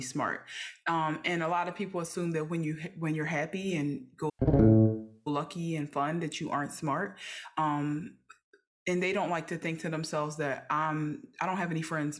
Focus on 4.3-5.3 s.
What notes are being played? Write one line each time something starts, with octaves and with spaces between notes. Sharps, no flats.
C3
D#3
C#3
A2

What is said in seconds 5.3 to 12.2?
lucky and fun that you aren't smart. Um, and they don't like to think to themselves that I'm I don't have any friends